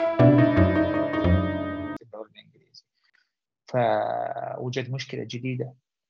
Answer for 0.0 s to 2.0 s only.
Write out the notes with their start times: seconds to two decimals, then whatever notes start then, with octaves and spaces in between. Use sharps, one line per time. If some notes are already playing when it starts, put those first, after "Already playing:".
Already playing: E4
0.19 B2 D4
0.27 C3
0.36 B2 D#4
0.56 F#2 D#4
0.76 D#4
0.94 D#4
1.13 D#4
1.24 F2
1.31 F#2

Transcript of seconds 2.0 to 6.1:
في الدوري الإنجليزي. فوجد مشكلة جديدة.